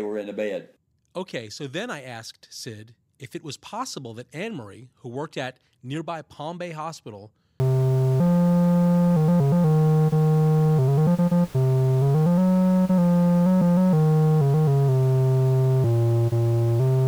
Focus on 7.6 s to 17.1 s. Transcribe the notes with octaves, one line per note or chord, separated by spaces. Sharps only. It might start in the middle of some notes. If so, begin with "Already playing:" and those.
Already playing: C3
F3
D#3
F3
C#3
F3
D#3
D#3
C3
C#3
D#3
F3
F3
F3
C3
C#3
D#3
F3
F#3
F#3
F3
F#3
F3
F#3
D#3
C#3
D#3
C#3
C3
A#2
A#2
C3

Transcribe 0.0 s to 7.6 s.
were in the bed. Okay, so then I asked Sid if it was possible that Anne Marie, who worked at nearby Palm Bay Hospital,